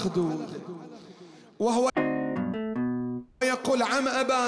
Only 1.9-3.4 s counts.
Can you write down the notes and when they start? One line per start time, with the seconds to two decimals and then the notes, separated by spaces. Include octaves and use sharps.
1.97 D2 D3 C4 D4 D#4 F#4
2.36 G2 B2 F#3
2.54 A3
2.76 B2